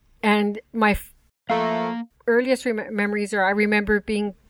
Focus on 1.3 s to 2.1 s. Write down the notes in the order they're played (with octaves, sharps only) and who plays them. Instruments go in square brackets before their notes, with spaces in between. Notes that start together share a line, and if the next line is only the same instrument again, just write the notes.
[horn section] F3 A3 [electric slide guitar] A#3 A#5 [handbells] F5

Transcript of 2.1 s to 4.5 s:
earliest rem- memories are I remember being